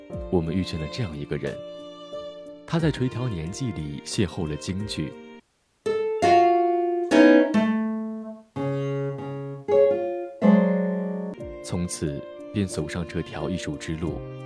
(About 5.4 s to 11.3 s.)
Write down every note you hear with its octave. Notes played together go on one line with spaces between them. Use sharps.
A4
F4 F#4 F5
B3 C#4 D#4 E4 C#5
A3
C#3
C#3
G#4 C#5
F4
F#3 G#3 D4 C5 D5 E5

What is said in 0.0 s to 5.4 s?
我们遇见了这样一个人，他在垂髫年纪里邂逅了京剧，